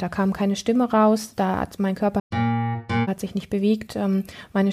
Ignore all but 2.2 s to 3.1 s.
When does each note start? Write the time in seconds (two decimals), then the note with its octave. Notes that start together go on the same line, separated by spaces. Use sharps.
2.32 A#2
2.89 A#2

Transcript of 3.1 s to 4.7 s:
hat sich nicht bewegt, ähm, meine